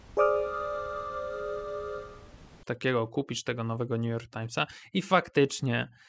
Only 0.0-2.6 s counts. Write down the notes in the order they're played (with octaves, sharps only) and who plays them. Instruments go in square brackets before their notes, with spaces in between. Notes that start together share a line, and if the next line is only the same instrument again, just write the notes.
[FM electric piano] G#4 C5 D5 D6 D#6 F6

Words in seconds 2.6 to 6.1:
takiego, kupisz tego nowego New York Timesa i faktycznie